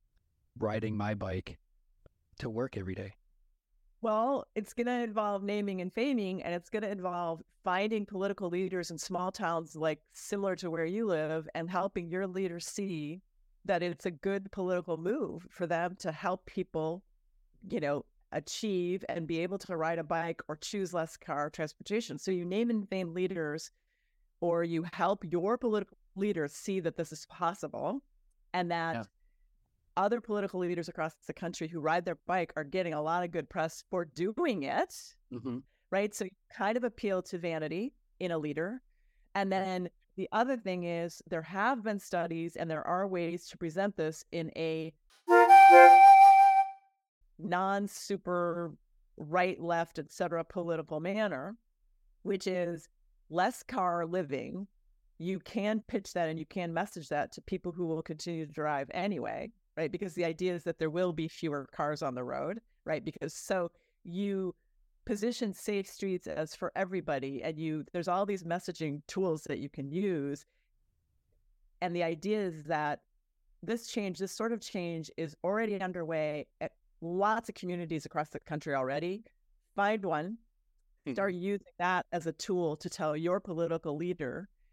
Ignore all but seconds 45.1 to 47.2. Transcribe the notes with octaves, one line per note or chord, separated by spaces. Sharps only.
F4 A#4 A#5
G5
F4 C5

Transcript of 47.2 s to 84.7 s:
non super right, left, etc. political manner, which is less car living. You can pitch that and you can message that to people who will continue to drive anyway right? Because the idea is that there will be fewer cars on the road, right? Because so you position safe streets as for everybody and you there's all these messaging tools that you can use and the idea is that this change this sort of change is already underway at lots of communities across the country already find one hmm. start using that as a tool to tell your political leader